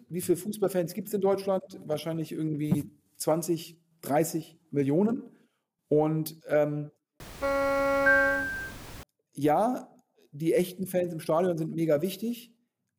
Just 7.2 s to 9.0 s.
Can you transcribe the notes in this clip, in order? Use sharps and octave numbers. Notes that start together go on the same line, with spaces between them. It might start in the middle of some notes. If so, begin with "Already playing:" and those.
C#4
G6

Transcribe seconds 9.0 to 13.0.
ja, die echten Fans im Stadion sind mega wichtig,